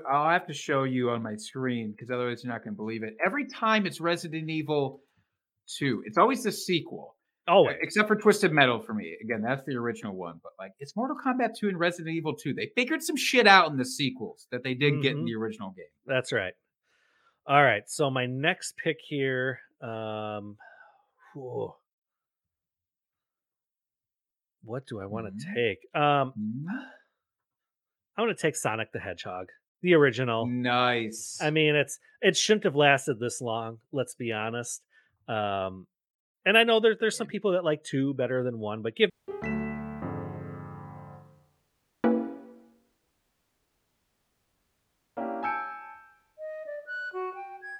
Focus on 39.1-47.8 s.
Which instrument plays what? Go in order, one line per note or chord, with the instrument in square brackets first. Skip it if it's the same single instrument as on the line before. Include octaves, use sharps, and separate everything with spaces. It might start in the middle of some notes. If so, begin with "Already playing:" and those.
[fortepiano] G4 G#4
[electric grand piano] D2 B6 E7 [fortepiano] F#3 A3
[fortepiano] G#1 [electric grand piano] F2 G#2 D3
[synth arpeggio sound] A#3 C#4 E4 G4 B4
[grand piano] A#3 C#4 D4 E4 G4
G#5 A5 E6 G6 C#7 D7
[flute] D#5
D5
F#6
F#4
G5
G#6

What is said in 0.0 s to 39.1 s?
I'll have to show you on my screen because otherwise you're not going to believe it. Every time it's Resident Evil Two, it's always the sequel. Oh, except for Twisted Metal for me. Again, that's the original one. But like, it's Mortal Kombat Two and Resident Evil Two. They figured some shit out in the sequels that they didn't get in Mhm. the original game. that's right. All right. So my next pick here. Um, whew. what do I want to Mhm. take? Um, I want to take Sonic the Hedgehog, the original. Nice. I mean, it's it shouldn't have lasted this long. Let's be honest. Um, and I know there's there's some people that like two better than one, but give